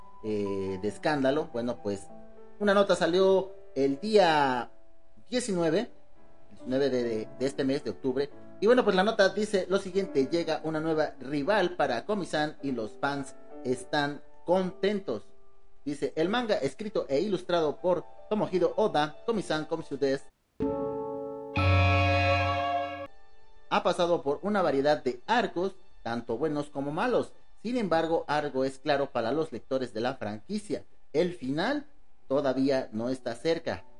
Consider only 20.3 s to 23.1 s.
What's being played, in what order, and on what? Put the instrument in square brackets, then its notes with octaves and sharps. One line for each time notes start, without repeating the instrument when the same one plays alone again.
[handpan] C#4 A4
[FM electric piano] F#2 E6 [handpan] D4 [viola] C#5 [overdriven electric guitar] F5 G#5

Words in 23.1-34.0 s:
ha pasado por una variedad de arcos, tanto buenos como malos. Sin embargo, algo es claro para los lectores de la franquicia. El final todavía no está cerca.